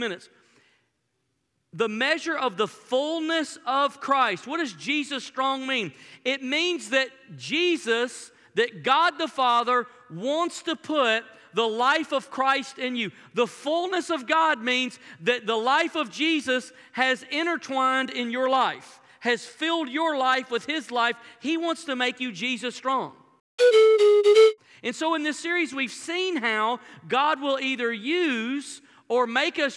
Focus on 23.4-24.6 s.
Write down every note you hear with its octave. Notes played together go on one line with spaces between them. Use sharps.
B4
A4
G#4
G#4
A4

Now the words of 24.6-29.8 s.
And so in this series, we've seen how God will either use or make us